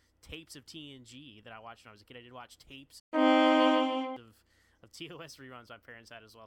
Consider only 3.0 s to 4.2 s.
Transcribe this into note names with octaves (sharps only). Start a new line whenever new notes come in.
C4 D#4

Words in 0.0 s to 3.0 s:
tapes of TNG that I watched when I was a kid, I did watch tapes